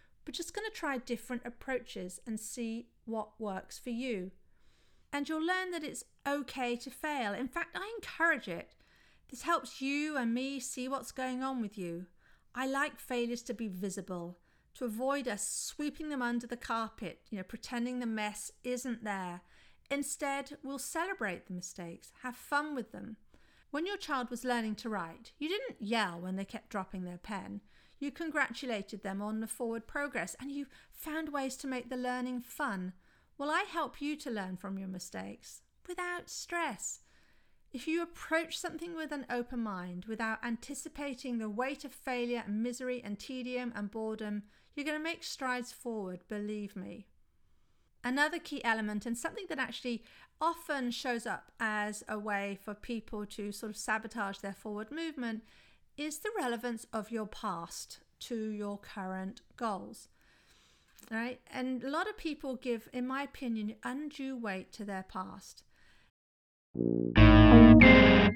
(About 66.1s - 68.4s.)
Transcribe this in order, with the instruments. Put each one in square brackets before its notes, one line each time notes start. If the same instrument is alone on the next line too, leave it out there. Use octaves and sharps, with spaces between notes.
[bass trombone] A#1
[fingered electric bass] G#1 [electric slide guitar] A2 [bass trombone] D#4
[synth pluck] A#3
[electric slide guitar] F#2 G3 G#3 [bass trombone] C4 [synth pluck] C7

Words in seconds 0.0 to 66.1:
We're just going to try different approaches and see what works for you. And you'll learn that it's okay to fail. In fact, I encourage it. This helps you and me see what's going on with you. I like failures to be visible, to avoid us sweeping them under the carpet, you know, pretending the mess isn't there. Instead, we'll celebrate the mistakes, have fun with them. When your child was learning to write, you didn't yell when they kept dropping their pen. You congratulated them on the forward progress and you found ways to make the learning fun. Well, I help you to learn from your mistakes without stress. If you approach something with an open mind, without anticipating the weight of failure and misery and tedium and boredom, you're going to make strides forward, believe me. Another key element, and something that actually often shows up as a way for people to sort of sabotage their forward movement, is the relevance of your past to your current goals. Right? And a lot of people give, in my opinion, undue weight to their past,